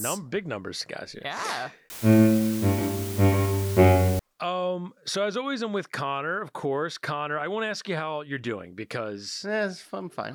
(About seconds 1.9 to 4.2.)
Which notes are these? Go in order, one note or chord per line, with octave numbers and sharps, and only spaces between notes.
A2
G2
G2
F#2